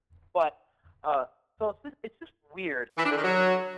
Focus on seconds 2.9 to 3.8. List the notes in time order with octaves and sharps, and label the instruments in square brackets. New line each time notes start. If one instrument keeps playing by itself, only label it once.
[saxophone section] E3
D4
D3
D#3
F#3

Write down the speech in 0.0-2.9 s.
But uh, so it's just, it's just weird.